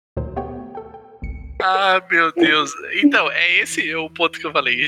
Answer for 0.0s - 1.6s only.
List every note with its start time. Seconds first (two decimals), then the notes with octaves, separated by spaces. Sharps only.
0.17 D2 A#2 D#3 F#3 C5
0.36 A3 B3 G4 C#5 G5
0.75 A4 G5
0.94 G5
1.22 G#1 C#2 C#7